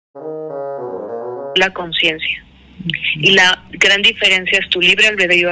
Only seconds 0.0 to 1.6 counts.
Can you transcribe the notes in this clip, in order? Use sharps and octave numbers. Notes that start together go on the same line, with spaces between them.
C#3
D#3
C#3
B2
F#2
G#2
A#2
B2
C#3